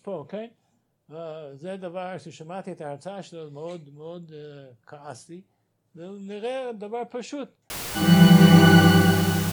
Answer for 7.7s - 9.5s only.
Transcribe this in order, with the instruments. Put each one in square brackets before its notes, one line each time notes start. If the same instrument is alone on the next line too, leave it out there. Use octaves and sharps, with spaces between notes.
[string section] G2 E3 F3 G4 F#6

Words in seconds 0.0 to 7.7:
uh, פה, כן? Uh, זה דבר ששמעתי את ההרצאה שלו מאוד מאוד uh, כעסתי, ונראה דבר פשוט,